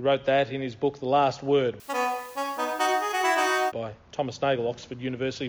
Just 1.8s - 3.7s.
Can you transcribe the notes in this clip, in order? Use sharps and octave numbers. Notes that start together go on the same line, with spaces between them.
C#4
B3
C#4
B3 D#4
D#4 F#4
G#4
F#4
E4
D#4 F#4